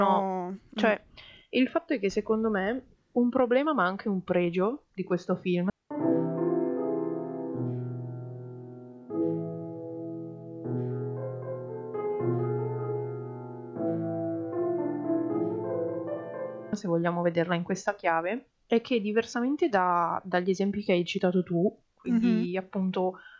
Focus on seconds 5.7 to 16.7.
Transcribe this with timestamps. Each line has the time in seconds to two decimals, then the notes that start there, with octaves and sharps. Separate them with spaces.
5.90 D4
5.99 C3 E3 E4
6.37 F4
6.77 G#4
7.54 B2
9.09 A2 E3 G#4
10.64 B2 G#4
10.91 G#4
11.17 C5
11.42 C5
11.68 A4
11.94 G#4
12.19 B2 F4
12.39 G#4
12.58 A4
12.79 G#4
13.76 A2 E3
14.52 F4
14.78 D4
15.04 E4
15.30 A2 F3 G#4
15.50 A4
15.64 C5
15.69 B4
15.88 C5
16.07 D5
16.34 C5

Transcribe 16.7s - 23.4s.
se vogliamo vederla in questa chiave, è che diversamente da- dagli esempi che hai citato tu, quindi appunto